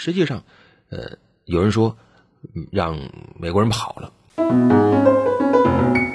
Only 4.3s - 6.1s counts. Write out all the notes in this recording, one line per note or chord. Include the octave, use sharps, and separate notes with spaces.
E4
B2
G#2
C#4
C5
B4
C#4
B4
F1
B1
C#7